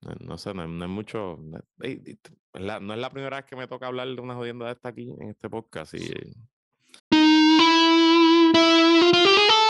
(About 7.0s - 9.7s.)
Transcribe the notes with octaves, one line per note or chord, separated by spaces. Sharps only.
D#4
E4
E4
F4
F4
G4
G#4
A4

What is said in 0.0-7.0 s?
no sé, no, es mucho. No es, la, no es la primera vez que me toca hablar de una jodienda de esta aquí en este podcast y